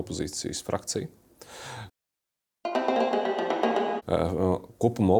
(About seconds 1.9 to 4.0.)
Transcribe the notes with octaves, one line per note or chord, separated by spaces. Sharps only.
F4
C4 E4
C4
A#3
C4
G#3
G3
F3
E3
A#3 C#4
G#3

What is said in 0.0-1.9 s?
opozīcijas frakcija.